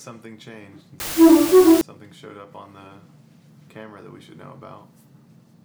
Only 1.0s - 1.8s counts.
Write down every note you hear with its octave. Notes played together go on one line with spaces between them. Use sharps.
E4
D4
F#4
E4